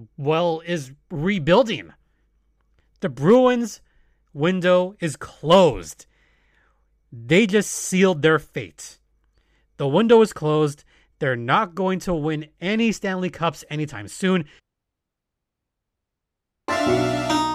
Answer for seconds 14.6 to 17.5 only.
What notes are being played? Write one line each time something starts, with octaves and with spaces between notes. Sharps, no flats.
D4 E5 F5 C6 A6
B1 F#4 C#7
D#4